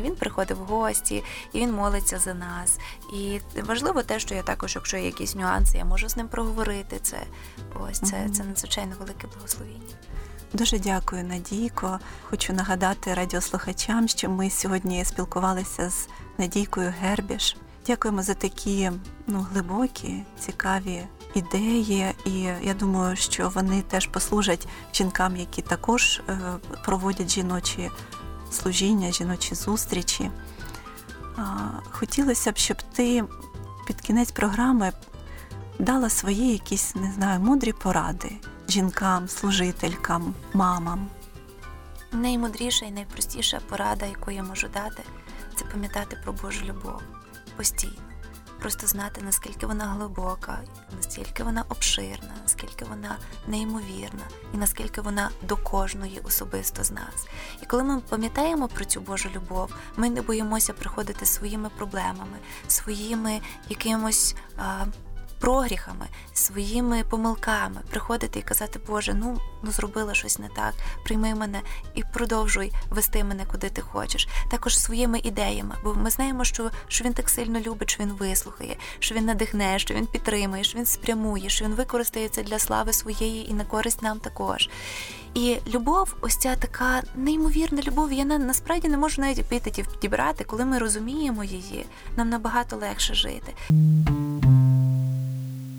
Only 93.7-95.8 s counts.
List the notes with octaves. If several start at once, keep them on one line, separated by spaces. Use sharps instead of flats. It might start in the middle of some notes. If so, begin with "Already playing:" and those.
Already playing: D#3
D3
C3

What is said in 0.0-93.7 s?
Він приходить в гості і він молиться за нас. І важливо те, що я також, якщо є якісь нюанси, я можу з ним проговорити. Це ось це, угу. це надзвичайно велике благословіння. Дуже дякую, Надійко. Хочу нагадати радіослухачам, що ми сьогодні спілкувалися з Надійкою Гербіш. Дякуємо за такі ну, глибокі, цікаві ідеї, і я думаю, що вони теж послужать жінкам, які також е, проводять жіночі служіння, жіночі зустрічі. Хотілося б, щоб ти під кінець програми дала свої якісь, не знаю, мудрі поради жінкам, служителькам, мамам. Наймудріша і найпростіша порада, яку я можу дати, це пам'ятати про Божу любов постійно. Просто знати, наскільки вона глибока, наскільки вона обширна, наскільки вона неймовірна, і наскільки вона до кожної особисто з нас. І коли ми пам'ятаємо про цю Божу любов, ми не боїмося приходити своїми проблемами, своїми якимось прогріхами, своїми помилками, приходити і казати, Боже, ну ну зробила щось не так, прийми мене і продовжуй вести мене куди ти хочеш. Також своїми ідеями, бо ми знаємо, що що він так сильно любить, що він вислухає, що він надихне, що він підтримує, що він спрямує, що він використає це для слави своєї і на користь нам також. І любов, ось ця така неймовірна любов, я насправді не можу навіть епітетів підібрати, коли ми розуміємо її, нам набагато легше жити.